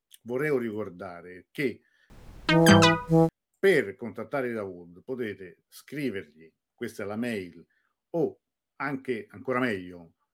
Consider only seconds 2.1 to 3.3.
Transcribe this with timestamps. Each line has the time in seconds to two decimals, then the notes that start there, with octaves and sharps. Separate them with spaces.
2.49 E3 D#4
2.66 G#2 G3 G6
2.82 B4 D#6
3.09 E3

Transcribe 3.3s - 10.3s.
per contattare Dawood potete scrivergli, questa è la mail, o anche ancora meglio,